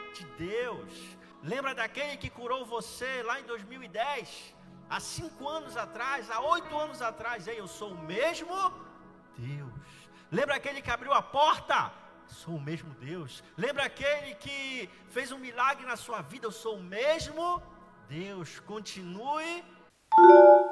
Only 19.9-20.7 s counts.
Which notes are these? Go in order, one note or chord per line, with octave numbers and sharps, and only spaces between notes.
A5
F4
F#4
D5
G#5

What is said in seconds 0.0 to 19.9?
de Deus. Lembra daquele que curou você lá em 2010? Há cinco anos atrás, há oito anos atrás, ei, eu sou o mesmo Deus. Lembra aquele que abriu a porta? Sou o mesmo Deus. Lembra aquele que fez um milagre na sua vida? Eu sou o mesmo Deus. Continue